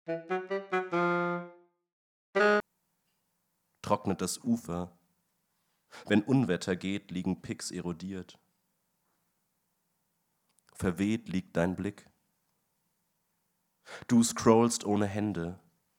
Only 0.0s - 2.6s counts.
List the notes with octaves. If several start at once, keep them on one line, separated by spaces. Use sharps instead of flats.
E3
F#3
G3
F#3
F3
G3
G#3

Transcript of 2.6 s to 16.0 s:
Trocknet das Ufer. Wenn Unwetter geht, liegen Picks erodiert. Verweht liegt dein Blick. Du scrollst ohne Hände,